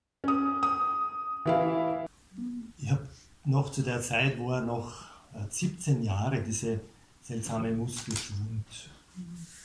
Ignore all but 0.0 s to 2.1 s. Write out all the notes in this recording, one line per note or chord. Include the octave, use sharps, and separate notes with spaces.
C#4 D#6
D#6
E3 E4 F5